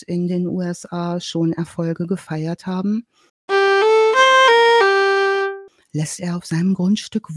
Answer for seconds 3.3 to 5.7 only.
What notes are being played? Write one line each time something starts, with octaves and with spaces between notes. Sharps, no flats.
G4
A4
C5
A#4
G4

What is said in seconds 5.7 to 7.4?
lässt er auf seinem Grundstück